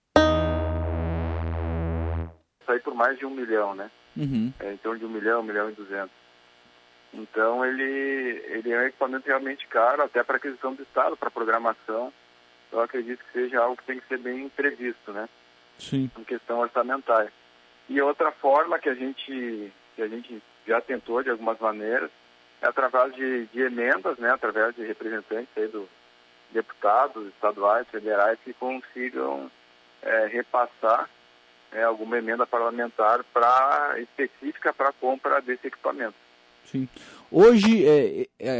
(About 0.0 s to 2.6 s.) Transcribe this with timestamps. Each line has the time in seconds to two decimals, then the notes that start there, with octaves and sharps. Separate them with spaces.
0.16 E2 D#4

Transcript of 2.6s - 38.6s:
sair por mais de um milhão, né? Uhum. É, em torno de um milhão, um milhão e duzentos. Então ele, ele é um equipamento realmente caro, até para aquisição do Estado, para programação. Eu acredito que seja algo que tem que ser bem previsto, né? Sim. Em questão orçamentária. E outra forma que a gente, que a gente já tentou de algumas maneiras através de, de emendas, né, através de representantes aí do deputados estaduais, federais que consigam é, repassar é, alguma emenda parlamentar para específica para a compra desse equipamento. Sim. Hoje, é, é,